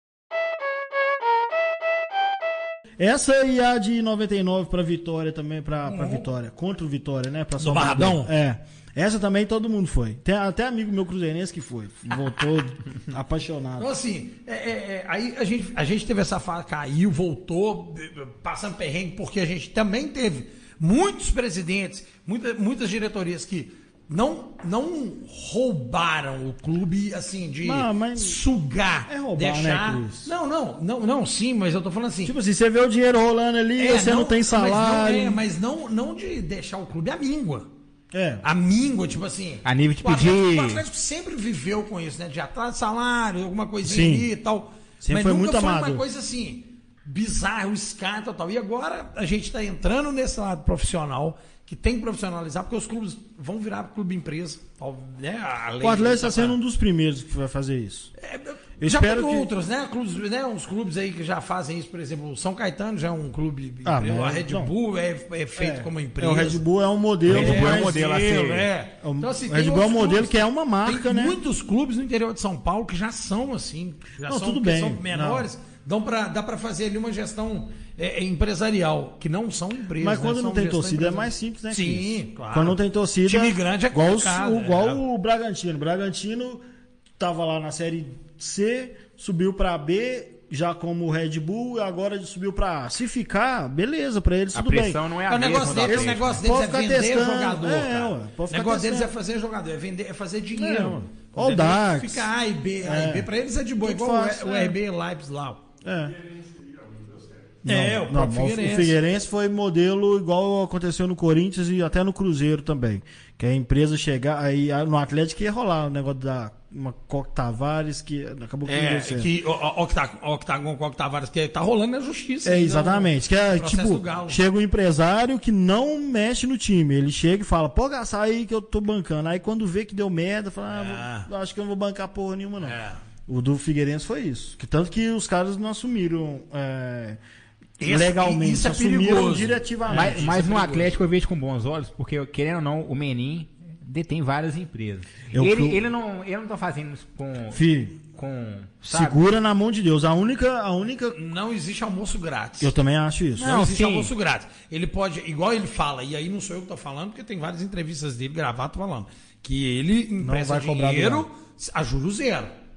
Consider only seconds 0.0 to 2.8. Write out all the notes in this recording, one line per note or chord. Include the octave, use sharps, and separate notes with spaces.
E5
C#5
C#5
A#4
E5
E5
G5
E5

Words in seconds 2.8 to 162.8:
Essa e a de 99 pra Vitória também, pra, pra Vitória. Contra o Vitória, né? Pra Do Barradão? É. Essa também todo mundo foi. Tem até amigo meu cruzeirense que foi. Voltou apaixonado. Então, assim, é, é, é, aí a gente, a gente teve essa fase, caiu, voltou, passando perrengue, porque a gente também teve muitos presidentes, muita, muitas diretorias que não, não roubaram o clube, assim, de Não, mas sugar, é roubar, deixar. né, não, não, não, não, sim, mas eu tô falando assim. Tipo assim, você vê o dinheiro rolando ali, é, você não, tem salário. Mas não, é, mas não, não de deixar o clube à míngua. É. A míngua, tipo assim. A nível de o Atlético, pedir- o Atlético sempre viveu com isso, né? De atrás de salário, alguma coisinha Sim. ali e tal. Sempre mas foi nunca muito foi uma coisa assim, bizarra, o Sky e tal. E agora a gente tá entrando nesse lado profissional, que tem que profissionalizar, porque os clubes vão virar clube empresa. Né? O Atlético está tá sendo um dos primeiros que vai fazer isso. é, Eu já espero tem que- outros, né? Clubes, né? Uns clubes aí que já fazem isso, por exemplo, o São Caetano já é um clube, Ah, mas- a Red não. Bull é, é feito É. como É, empresa. o Red Bull é um modelo. Red Bull é um modelo a ser- é. É Então, assim, o Red Bull é um modelo clubes- que é uma marca, tem né? muitos clubes no interior de São Paulo que já são assim, já Não, são, tudo bem. são menores, dão pra, dá para fazer ali uma gestão é, é, empresarial, que não são empresas. Mas né? quando São não tem torcida é mais simples, né? Sim, Cris? claro. Quando não tem torcida. Time grande é igual, o, igual é. o Bragantino. O Bragantino tava lá na série C, subiu pra B, já como o Red Bull, e agora subiu pra A. Se ficar, beleza, pra eles A tudo bem. pressão não é a O mesma. negócio, do deles, o negócio deles Pode é ficar vender testando, jogador. é, ué, o negócio deles é fazer jogador, é vender, é fazer É, dinheiro. Ó o? Dax. Fica A e B, A É. e B. Pra eles é de boa, igual o- fácil, o, é. RB Leipzig lá. É. É, o Não, Figueirense. O Figueirense foi modelo igual aconteceu no Corinthians e até no Cruzeiro também. Que a empresa chegar, aí no Atlético ia rolar o negócio da uma Coque Tavares que acabou que não É, deu certo. que o, o, o, que tá, o que tá com o Tavares, que tá rolando na justiça. É, exatamente. Que é, tipo, chega um empresário que não mexe no time. Ele chega e fala, pode gastar aí que eu tô bancando. Aí quando vê que deu merda, fala, ah, vou- acho que eu não vou bancar porra nenhuma, não. É. O do Figueirense foi isso. Que tanto que os caras não assumiram é, Esse- legalmente, isso é assumiram perigoso. diretivamente. Mas, mas isso é no perigoso. Atlético eu vejo com bons olhos, porque querendo ou não, o Menin detém várias empresas. Eu ele, que- ele, não, ele não tá fazendo isso com. Fi, com sabe? segura na mão de Deus. A única, a única. Não existe almoço grátis. Eu também acho isso. Não, Não, existe sim. almoço grátis. Ele pode, igual ele fala, e aí não sou eu que tô falando, porque tem várias entrevistas dele gravadas falando, que ele empresta vai cobrar do dinheiro a juro zero.